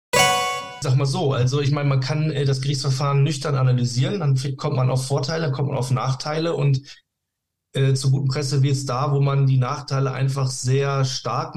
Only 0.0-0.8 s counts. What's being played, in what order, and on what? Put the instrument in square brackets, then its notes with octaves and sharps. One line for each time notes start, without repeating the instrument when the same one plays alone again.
[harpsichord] B4
C#5
F#5